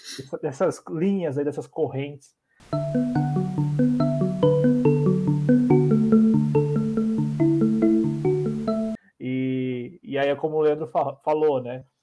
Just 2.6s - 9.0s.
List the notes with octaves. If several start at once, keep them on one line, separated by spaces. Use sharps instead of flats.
D3 E5
B3
D3 F#5
F#3
D3
B3
D3 E5
F#3
D3 B4
B3
D3 A4
F#3
D3
B3
D3 F#4
A3
A3
D3
D3 A4
A3
A3
D3
D3 E4
A3
A3 E4
D3
D3 F#4
A3
A3 E5